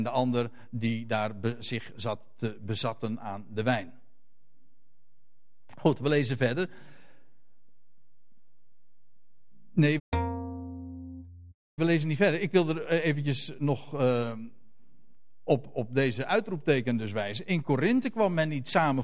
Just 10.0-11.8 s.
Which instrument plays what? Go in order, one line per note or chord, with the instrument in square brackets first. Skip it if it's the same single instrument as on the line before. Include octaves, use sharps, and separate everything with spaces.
[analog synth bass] F2 [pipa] A#3 [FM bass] C4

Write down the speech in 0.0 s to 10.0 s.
de ander die daar zich zat te bezatten aan de wijn. Goed, we lezen verder. Nee,